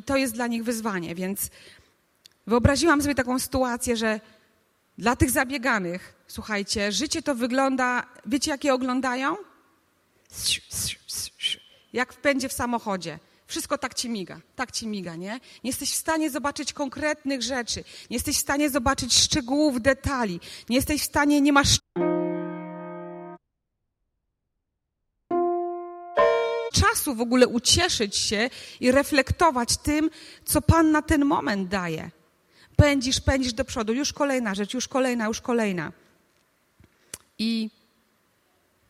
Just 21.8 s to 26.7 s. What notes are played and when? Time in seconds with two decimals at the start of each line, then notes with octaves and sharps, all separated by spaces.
21.96 F3 D#4
25.31 F4
26.17 A#4 D5 E5 C6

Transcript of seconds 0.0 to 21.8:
to jest dla nich wyzwanie. Więc wyobraziłam sobie taką sytuację, że dla tych zabieganych, słuchajcie, życie to wygląda, wiecie jakie oglądają? Jak w pędzie w samochodzie. Wszystko tak ci miga, tak ci miga, nie? Nie jesteś w stanie zobaczyć konkretnych rzeczy, nie jesteś w stanie zobaczyć szczegółów, detali, nie jesteś w stanie, nie masz